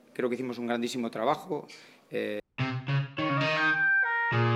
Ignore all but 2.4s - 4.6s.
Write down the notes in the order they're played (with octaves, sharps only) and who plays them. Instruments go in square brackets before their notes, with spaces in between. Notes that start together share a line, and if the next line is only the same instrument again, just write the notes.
[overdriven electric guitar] C3
C#3
[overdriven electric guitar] D#3 [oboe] C#5
[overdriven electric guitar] C#3
[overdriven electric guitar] D#3 [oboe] D#5
[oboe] G5
G5
A#4
[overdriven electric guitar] A#2 [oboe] G#4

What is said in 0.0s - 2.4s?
creo que hicimos un grandísimo trabajo.